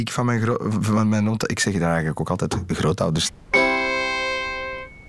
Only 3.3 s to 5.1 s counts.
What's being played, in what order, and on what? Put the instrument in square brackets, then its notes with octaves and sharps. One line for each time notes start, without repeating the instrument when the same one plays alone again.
[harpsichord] G3 C4 E4 [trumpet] C5 [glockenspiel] C#7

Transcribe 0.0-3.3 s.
ik van mijn, van mijn ik zeg daar eigenlijk ook altijd grootouders